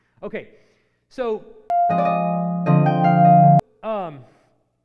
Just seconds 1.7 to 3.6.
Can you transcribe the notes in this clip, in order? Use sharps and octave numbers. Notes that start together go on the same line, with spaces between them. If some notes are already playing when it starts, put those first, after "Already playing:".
Already playing: F5
F3 G#3 C4 D#5
D5
D#5
D3 F3 C4 D#5
G5
F5
D#5
D3